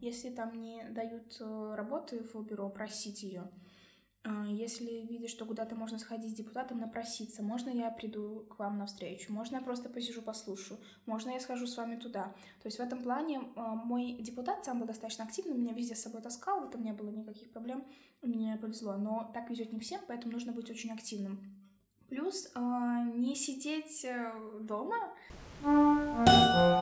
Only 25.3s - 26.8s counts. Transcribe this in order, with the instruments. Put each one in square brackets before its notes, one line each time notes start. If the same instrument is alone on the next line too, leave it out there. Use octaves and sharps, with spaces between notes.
[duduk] D4
A#3
[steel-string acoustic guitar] F#5
[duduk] F3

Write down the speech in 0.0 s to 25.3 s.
Если там не дают э, работы в бюро, просить ее. А, если видишь, что куда-то можно сходить с депутатом, напроситься, можно я приду к вам навстречу, можно я просто посижу, послушаю, можно я схожу с вами туда. То есть в этом плане а, мой депутат сам был достаточно активным, меня везде с собой таскал, в этом не было никаких проблем, мне повезло. Но так везет не всем, поэтому нужно быть очень активным. Плюс э, не сидеть э, дома,